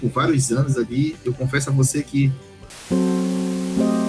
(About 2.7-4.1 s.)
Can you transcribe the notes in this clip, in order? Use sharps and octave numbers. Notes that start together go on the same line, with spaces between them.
F#3 C4 F#4 A4 C5
A3 C4 G4 C5 D#5